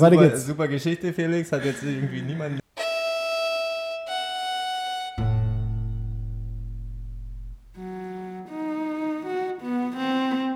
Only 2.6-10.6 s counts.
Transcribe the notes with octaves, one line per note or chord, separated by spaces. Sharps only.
E5
F#5
F1 A2
F#3
D#4
F#4
B3
C4